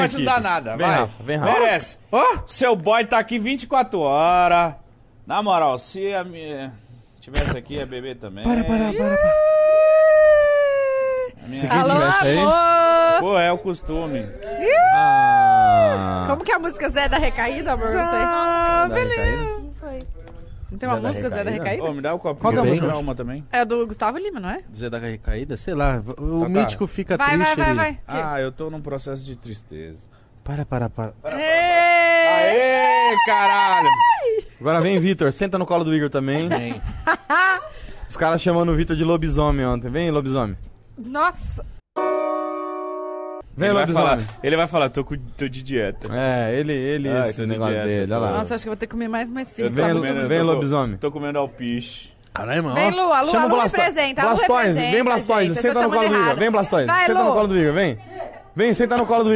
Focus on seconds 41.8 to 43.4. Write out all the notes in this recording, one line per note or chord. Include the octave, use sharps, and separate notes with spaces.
D#4 F#4 D5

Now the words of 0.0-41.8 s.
à corte equipe. não dá nada. Vem, vai. Rafa, vem, Rafa. Merece. Ó, Seu boy tá aqui 24 horas. Na moral, se a minha tivesse aqui, ia beber também. para, para, para, para. Alô, tivesse aí. amor! Pô, é o costume. Ah. Como que é a música Zé da Recaída, amor? Não sei. Dá recaída? Não tem uma Zé da música Zé da Recaída? Ô, me dá o copo. Qual que é a música? uma também. É do Gustavo Lima, não é? Zé da recaída, sei lá. O Tá, tá. mítico fica Vai, vai, triste. vai, ele- vai. Ah, eu tô num processo de tristeza. Para, para, para. Ê! Aê, caralho! Agora vem, Vitor. Senta no colo do Igor também. Vem. Os caras chamando o Vitor de lobisomem ontem. Vem, lobisomem. Nossa!